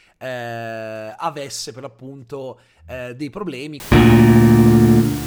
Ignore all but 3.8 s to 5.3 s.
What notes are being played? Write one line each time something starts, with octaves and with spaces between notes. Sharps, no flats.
D2 A#2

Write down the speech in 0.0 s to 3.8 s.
eh, avesse per l'appunto eh, dei problemi.